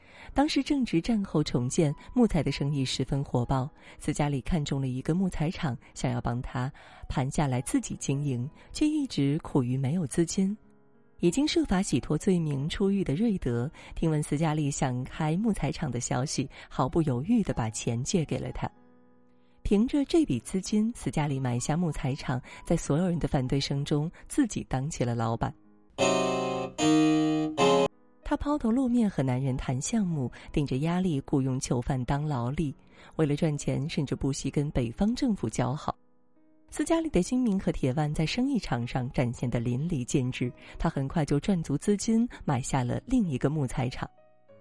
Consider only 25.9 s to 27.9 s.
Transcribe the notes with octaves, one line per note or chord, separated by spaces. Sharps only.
C3 F#3 C4 D#4
D#3 A#3 D#4
C#3 F3 G#3 C4